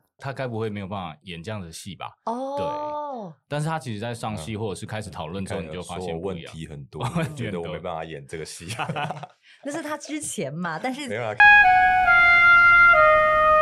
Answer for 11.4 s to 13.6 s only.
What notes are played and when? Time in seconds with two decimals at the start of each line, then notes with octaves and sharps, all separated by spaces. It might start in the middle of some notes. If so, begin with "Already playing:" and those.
Already playing: G#5
11.64 F#5
12.06 F5
12.94 D#5